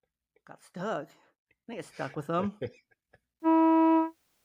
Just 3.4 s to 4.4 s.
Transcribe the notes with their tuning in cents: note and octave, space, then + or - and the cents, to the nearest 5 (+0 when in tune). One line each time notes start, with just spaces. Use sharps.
E4 -30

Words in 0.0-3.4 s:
"Got stuck? I get stuck with them."